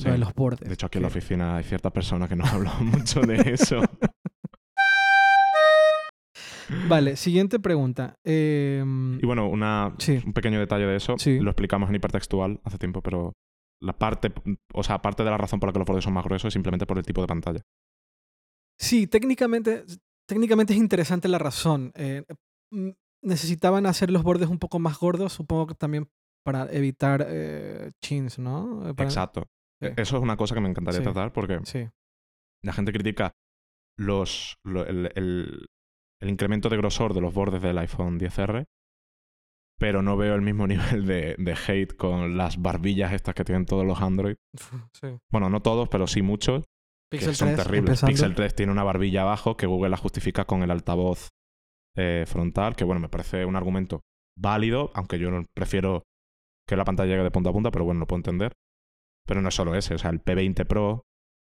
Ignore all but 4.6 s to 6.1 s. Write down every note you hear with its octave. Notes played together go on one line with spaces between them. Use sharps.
G5
D#5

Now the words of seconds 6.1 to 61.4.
Vale, siguiente pregunta. Em, Y bueno, una, Sí. un pequeño detalle de eso. Sí. Lo explicamos en hipertextual hace tiempo, pero la parte. O sea, parte de la razón por la que los bordes son más gruesos es simplemente por el tipo de pantalla. Sí, técnicamente, técnicamente es interesante la razón. Eh, mm, necesitaban hacer los bordes un poco más gordos, supongo que también para evitar eh, chins, ¿no? Eh, para- Exacto. Sí. Eso es una cosa que me encantaría tratar porque Sí, la gente critica los, lo- el, el- el incremento de grosor de los bordes del iPhone 10R, pero no veo el mismo nivel de, de hate con las barbillas estas que tienen todos los Android. sí. Bueno, no todos, pero sí muchos, que son 3, terribles. empezando. Pixel 3 tiene una barbilla abajo que Google la justifica con el altavoz eh, frontal, que bueno, me parece un argumento válido, aunque yo no- prefiero que la pantalla llegue de punta a punta, pero bueno, lo puedo entender. Pero no es solo ese, o sea, el P20 Pro